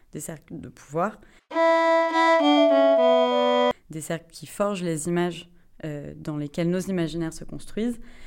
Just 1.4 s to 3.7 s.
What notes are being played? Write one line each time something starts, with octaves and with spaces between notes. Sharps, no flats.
E4 E5
E4 F#5
E5
D4 F#5
E5
C#4
B3
D5